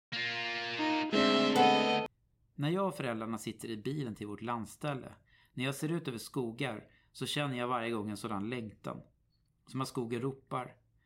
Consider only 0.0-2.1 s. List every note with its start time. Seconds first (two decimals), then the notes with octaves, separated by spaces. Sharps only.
0.12 A#3 F4
0.79 D#4
1.12 D2 G#2 G#3 C4 D4 E5 C6
1.56 B3 A4 D#5